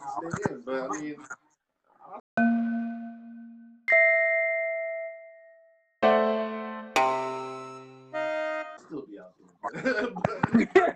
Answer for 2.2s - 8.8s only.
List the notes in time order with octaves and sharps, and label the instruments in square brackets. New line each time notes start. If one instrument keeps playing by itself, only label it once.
[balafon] A#3
[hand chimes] E5 A#6 C7
[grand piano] A3 C5 D5 E5 F#5
[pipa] C3 [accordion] E6
[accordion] D#4 D#5 F5